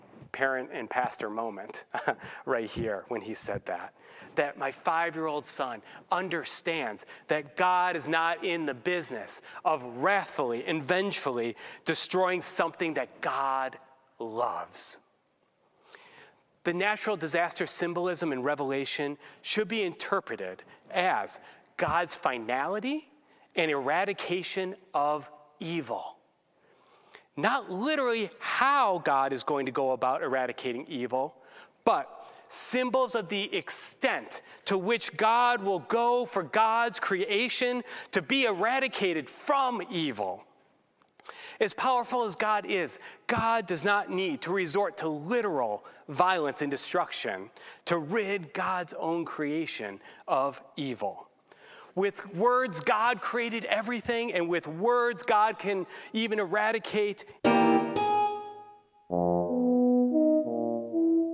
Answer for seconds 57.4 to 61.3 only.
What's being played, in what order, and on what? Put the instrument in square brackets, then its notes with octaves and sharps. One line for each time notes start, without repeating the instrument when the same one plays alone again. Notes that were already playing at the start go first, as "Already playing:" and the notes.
[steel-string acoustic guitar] D#3 E3 A#3 E4 G4 D5
G#4
[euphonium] F2
B3
D#4
A#2
E4